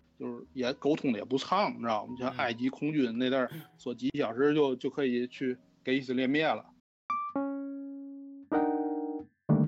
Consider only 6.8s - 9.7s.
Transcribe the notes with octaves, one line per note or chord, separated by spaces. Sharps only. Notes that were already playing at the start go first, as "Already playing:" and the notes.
D6
C#4
D4 D#4 A#4 F#5 G5
D3 D#3 G3 A3 A#3 D4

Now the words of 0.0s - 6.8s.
就是也沟通的也不畅，你知道吗？像埃及空军那阵儿说几个小时就就可以去给以色列灭了，